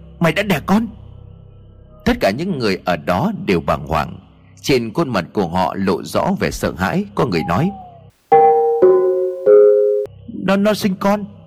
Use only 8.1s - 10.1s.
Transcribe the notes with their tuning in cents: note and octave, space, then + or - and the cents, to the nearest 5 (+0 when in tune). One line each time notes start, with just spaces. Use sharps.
A#4 +0 G5 +0
F#4 +5 C5 +45
G#4 +0 C5 +0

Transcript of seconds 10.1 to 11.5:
nó nó sinh con.